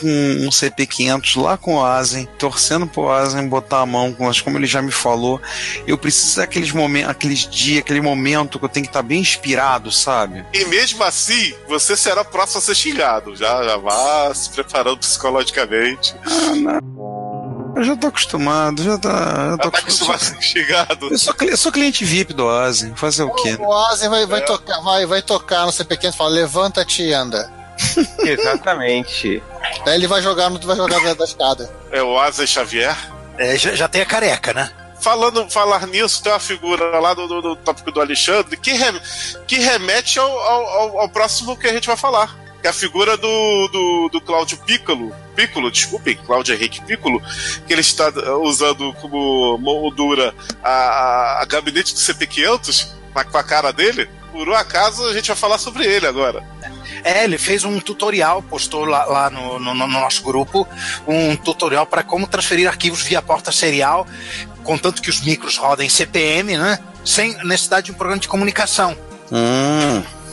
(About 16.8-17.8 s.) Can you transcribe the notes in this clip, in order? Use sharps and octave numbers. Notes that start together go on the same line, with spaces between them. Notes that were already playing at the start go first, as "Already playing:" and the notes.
Already playing: C3
G#2
C#3
C3
A#2
C3